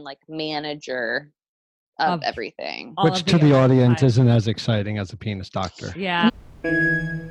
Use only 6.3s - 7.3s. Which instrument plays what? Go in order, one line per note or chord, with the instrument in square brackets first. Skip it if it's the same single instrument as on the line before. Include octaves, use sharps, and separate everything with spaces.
[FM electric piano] D#3 E3 [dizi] G#6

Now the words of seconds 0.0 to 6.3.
like manager of, Of everything which of to the audience side. isn't as exciting as a penis doctor. Yeah,